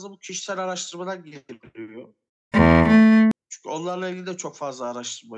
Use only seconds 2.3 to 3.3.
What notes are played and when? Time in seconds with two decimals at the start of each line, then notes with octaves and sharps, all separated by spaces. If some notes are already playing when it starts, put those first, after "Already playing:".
2.54 E2
2.88 A3